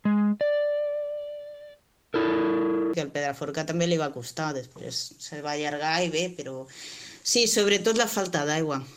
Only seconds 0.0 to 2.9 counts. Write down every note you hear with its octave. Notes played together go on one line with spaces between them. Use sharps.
G#3
D5
E4 A4 A#4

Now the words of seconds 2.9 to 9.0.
que el Pedraforca també li va costar, després se va allargar i bé, però sí, sobretot la falta d'aigua